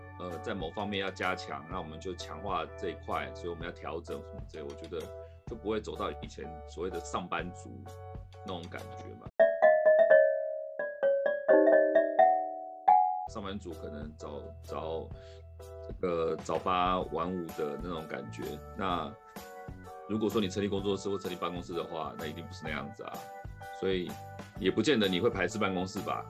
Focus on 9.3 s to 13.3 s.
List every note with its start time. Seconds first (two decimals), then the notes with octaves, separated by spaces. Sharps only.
9.40 D5 E5
9.62 D#5 F5
9.86 D#5
9.99 E5
10.10 C#5 D#5
10.79 D5
11.03 C#5
11.26 D5
11.48 D#4 G4 C5 C#5 D#5
11.67 E5
11.72 C#5 D#5
11.95 D5 E5
12.19 E5 F#5
12.88 F#5 G#5